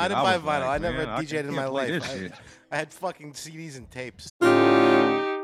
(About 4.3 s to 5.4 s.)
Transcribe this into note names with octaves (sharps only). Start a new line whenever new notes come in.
A2 D3 C#4 D#4 F4 G4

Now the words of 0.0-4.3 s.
I didn't buy was vinyl. I never man, I DJ'd can't in my life. this I, shit. I had fucking CDs and tapes.